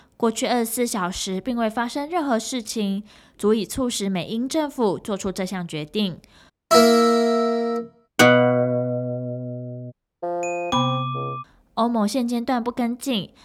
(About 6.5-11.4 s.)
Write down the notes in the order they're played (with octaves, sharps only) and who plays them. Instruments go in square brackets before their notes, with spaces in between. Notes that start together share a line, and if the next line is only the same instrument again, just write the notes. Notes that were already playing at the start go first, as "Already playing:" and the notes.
[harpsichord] A#3 E4
[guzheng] B2 F5 F#5
[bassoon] F3
[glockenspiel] D#7
[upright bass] C3 [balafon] B3 B5 [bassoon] C4 [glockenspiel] D6
[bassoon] C#2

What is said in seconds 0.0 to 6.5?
过去二十四小时并未发生任何事情，足以促使美英政府做出这项决定。